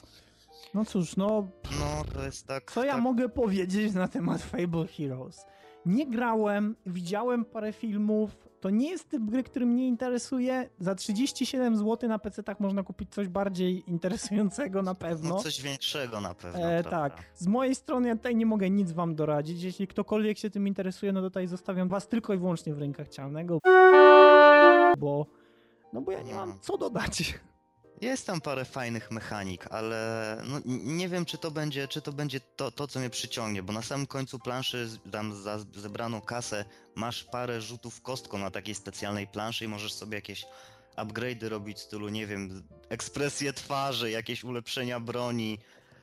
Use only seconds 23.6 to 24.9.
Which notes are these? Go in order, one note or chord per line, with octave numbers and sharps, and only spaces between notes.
F#4 F#5
D4
F4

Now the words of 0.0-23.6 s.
No cóż, no... No, to jest tak... Co ja tak... mogę powiedzieć na temat Fable Heroes? Nie grałem, widziałem parę filmów. To nie jest typ gry, który mnie interesuje. Za 37 zł na PC tak można kupić coś bardziej interesującego na pewno. No coś większego na pewno. E, tak. Z mojej strony ja tutaj nie mogę nic wam doradzić. Jeśli ktokolwiek się tym interesuje, no tutaj zostawiam was tylko i wyłącznie w rękach cialnego,